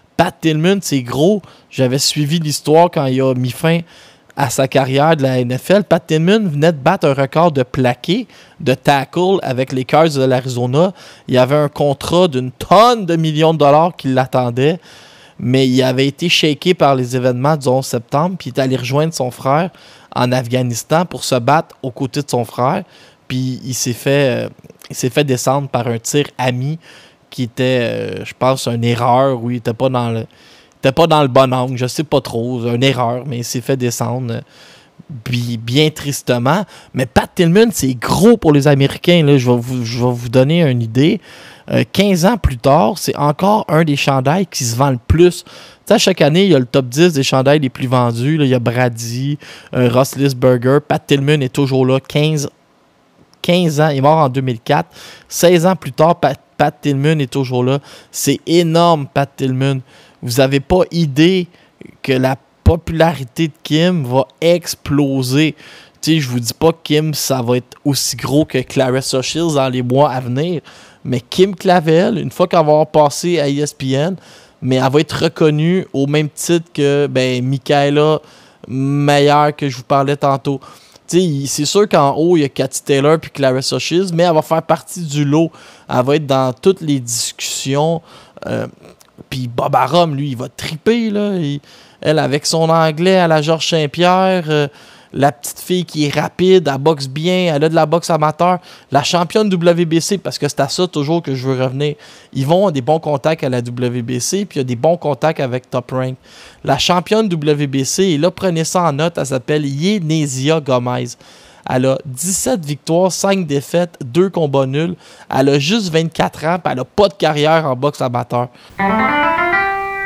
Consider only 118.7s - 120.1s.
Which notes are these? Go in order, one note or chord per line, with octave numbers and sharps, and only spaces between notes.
G3
A3
C4
D4
E4
F4
G4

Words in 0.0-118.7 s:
Pat Tillman, c'est gros. J'avais suivi l'histoire quand il a mis fin à sa carrière de la NFL. Pat Tillman venait de battre un record de plaqué, de tackle avec les Cards de l'Arizona. Il y avait un contrat d'une tonne de millions de dollars qui l'attendait mais il avait été shaké par les événements du 11 septembre, puis il est allé rejoindre son frère en Afghanistan pour se battre aux côtés de son frère, puis il s'est fait, euh, descendre par un tir ami qui était, euh, je pense, une erreur, où il n'était pas dans le pas dans le bon angle, je sais pas trop, une erreur, mais il s'est fait descendre bien tristement. Mais Pat Tillman, c'est gros pour les Américains. Je vais vous donner une idée. 15 ans plus tard, c'est encore un des chandails qui se vend le plus. sais, chaque année, il y a le top 10 des chandails les plus vendus. Il y a Brady, Ross Lisberger, Pat Tillman est toujours là, 15, 15 ans, il est mort en 2004. 16 ans plus tard, Pat, Tillman est toujours là. C'est énorme, Pat Tillman. Vous n'avez pas idée que la popularité de Kim va exploser. Je je vous dis pas que Kim, ça va être aussi gros que Clarissa Shields dans les mois à venir. Mais Kim Clavel, une fois qu'elle va passé à ESPN, mais elle va être reconnue au même titre que ben, Michaela Meilleur que je vous parlais tantôt. C'est sûr qu'en haut, il y a Cathy Taylor puis Clarissa Shields, mais elle va faire partie du lot. Elle va être dans toutes les discussions. Euh, puis Bob Arum, lui, il va triper. Là. elle, avec son anglais à la Georges Saint-Pierre, euh, la petite fille qui est rapide, elle boxe bien, elle a de la boxe amateur, la championne WBC, parce que c'est à ça toujours que je veux revenir. Ils vont des bons contacts à la WBC, puis il y a des bons contacts avec Top Rank. La championne WBC, et là, prenez ça en note, elle s'appelle Yenesia Gomez. Elle a 17 victoires, 5 défaites, 2 combats nuls. Elle a juste 24 ans, puis elle n'a pas de carrière en boxe amateur.